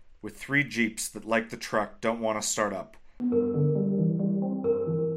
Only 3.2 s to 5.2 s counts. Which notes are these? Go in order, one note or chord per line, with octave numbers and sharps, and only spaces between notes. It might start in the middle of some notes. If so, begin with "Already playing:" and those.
Already playing: B3
G2 A#4
D3
G3
E3
G3
C4
G2 A#4
E3